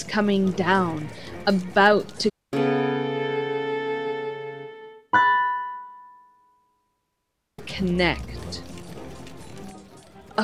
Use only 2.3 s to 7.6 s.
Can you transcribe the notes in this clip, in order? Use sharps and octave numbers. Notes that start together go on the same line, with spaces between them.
C#3 B3 A4
B5 F#6 A6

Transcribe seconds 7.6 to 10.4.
connect, a